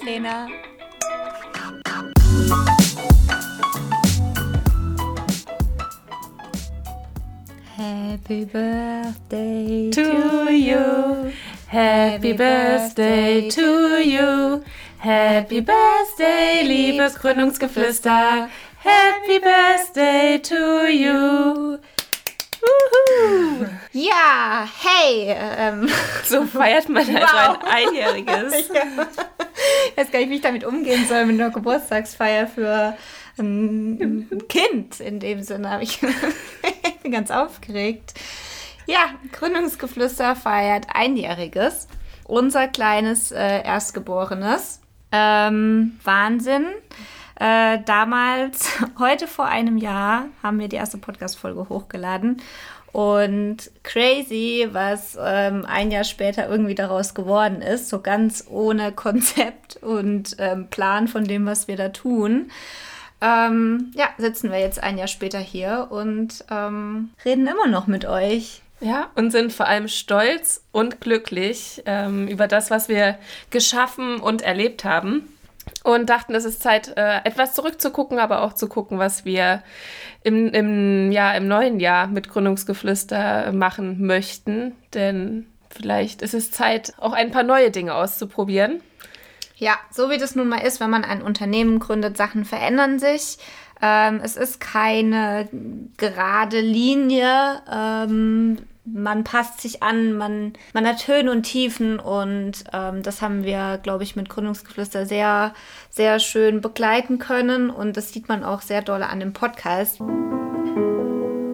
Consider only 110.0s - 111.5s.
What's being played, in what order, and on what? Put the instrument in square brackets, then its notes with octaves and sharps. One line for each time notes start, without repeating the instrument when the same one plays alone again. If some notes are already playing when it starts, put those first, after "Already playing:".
Already playing: [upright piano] A3 C4
E4
C4
E4
G#3
B3
B3